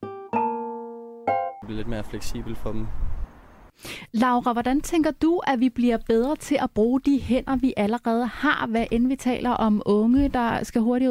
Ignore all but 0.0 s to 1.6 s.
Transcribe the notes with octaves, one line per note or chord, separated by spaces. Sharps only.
G4
A#3 A5 A#5
C5 F5 G5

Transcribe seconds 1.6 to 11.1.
bliver lidt mere fleksibelt for dem. Laura, hvordan tænker du, at vi bliver bedre til at bruge de hænder, vi allerede har, hvad end vi taler om unge, der skal hurtigt